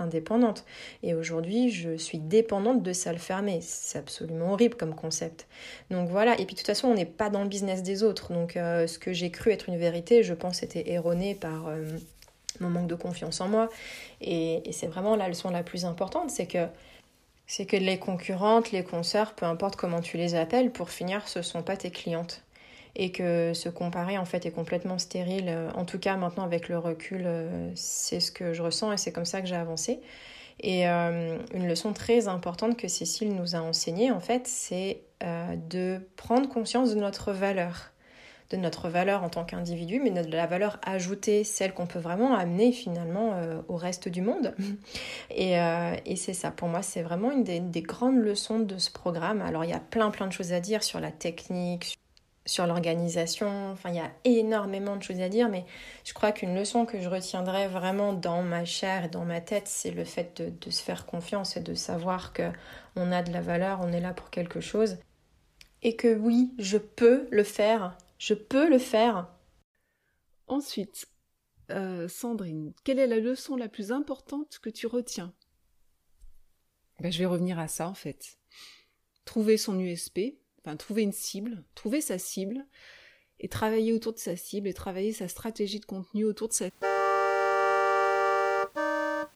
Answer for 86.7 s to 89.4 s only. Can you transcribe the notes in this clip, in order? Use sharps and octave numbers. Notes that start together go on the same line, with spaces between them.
G4 A#4 D5
D#4 D5